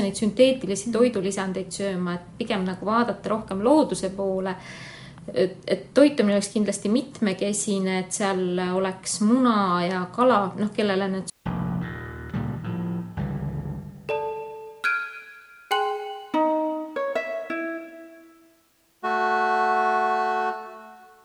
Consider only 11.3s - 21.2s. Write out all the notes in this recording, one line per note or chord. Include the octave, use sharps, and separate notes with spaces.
F1 A#1 D#2 G#2
D#2 A#2
C#2 A#2 D#3 G3
A2 F3
G1 C#2 E3 G3
A4 D5 A5
F6 F#6 G#6 D7 D#7
G#4 G5 G#5 C6 F#6 F#7
D#4
C#5
E5
E4
A3 F#4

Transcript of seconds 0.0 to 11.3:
neid sünteetilisi toidulisandeid sööma, et pigem nagu vaadata rohkem looduse poole et, et toitumine oleks kindlasti mitmekesine, et seal oleks muna ja kala, noh, kellele need